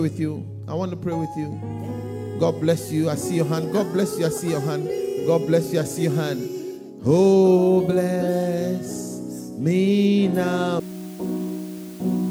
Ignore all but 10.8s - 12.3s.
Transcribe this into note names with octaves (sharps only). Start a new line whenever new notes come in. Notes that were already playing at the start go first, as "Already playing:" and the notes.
Already playing: F#3 D#4 F#4
F#3 B3 D#4 F#4
F#3 B3 D#4 F#4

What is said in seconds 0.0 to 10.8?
with you. I want to pray with you. God bless you. I see your hand. God bless you. I see your hand. God bless you. I see your hand. Oh, bless me now,